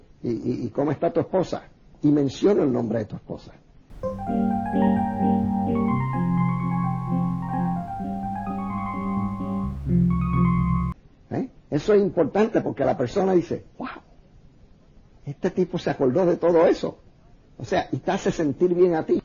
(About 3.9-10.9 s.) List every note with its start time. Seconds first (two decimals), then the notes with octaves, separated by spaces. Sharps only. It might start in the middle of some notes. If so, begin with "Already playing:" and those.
4.03 G2 C5
4.19 G5
4.27 G3 A#3 C#4 F5
4.50 G2 G5
4.66 G#5
4.73 G3 A#3 C#4
4.82 A#5
4.96 G2 G5
5.20 G3 A#3 C#4
5.44 G2
5.67 G3 A#3 C#4
5.75 C#6
5.88 C3 C6
6.00 A#5
6.13 F3 C4 G#5
6.37 C3 C6
6.49 C#6
6.60 F3 C4 C#6
6.71 G#5
6.83 C3 G5
7.07 F3 C4
7.30 C3
7.42 A#5
7.49 G5
7.53 F3 C4 G#5
7.65 G5
7.76 G#2 F5
7.88 G5
8.00 G3 C#4
8.23 G#2 G5
8.35 G#5
8.47 G3 C#4 D#6
8.58 C#6
8.70 G#2 C6
8.78 C#6
8.86 C6
8.94 G3 C#4
9.17 G#2
9.40 G3 C#4
9.63 C#2
9.86 C3 F3
10.10 C#2 C#6
10.21 D#6
10.33 C3 F3 C#6
10.45 C6
10.57 C#2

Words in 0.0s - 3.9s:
y, cómo está tu esposa. Y menciono el nombre de tu esposa.